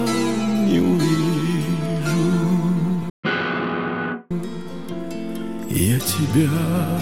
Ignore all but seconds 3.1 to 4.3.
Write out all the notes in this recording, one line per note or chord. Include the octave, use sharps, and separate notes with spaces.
F3 A#3 B3 F#4 G#4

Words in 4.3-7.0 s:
Я тебя